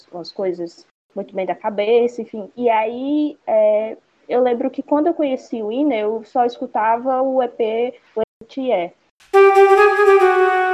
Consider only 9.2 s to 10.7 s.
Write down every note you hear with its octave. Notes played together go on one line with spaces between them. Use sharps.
G4
G4
G4
G#4
G#4
G4
F#4